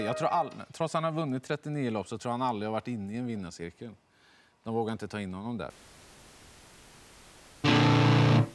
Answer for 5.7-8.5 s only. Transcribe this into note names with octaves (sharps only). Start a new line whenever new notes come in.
A#2 D3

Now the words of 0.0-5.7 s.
Jag tror all, trots att han har vunnit 39 lopp så tror jag han aldrig har varit inne i en vinnarcirkel. De vågar inte ta in honom där.